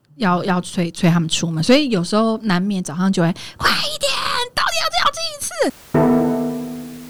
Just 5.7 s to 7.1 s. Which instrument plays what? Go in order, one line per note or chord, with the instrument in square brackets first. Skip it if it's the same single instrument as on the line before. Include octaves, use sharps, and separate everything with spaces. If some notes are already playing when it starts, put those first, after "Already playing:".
[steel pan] D#3 B3 E4 G4 A4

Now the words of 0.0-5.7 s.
要要催催他们出门，所以有时候难免早上就会快一点，到底要叫几次？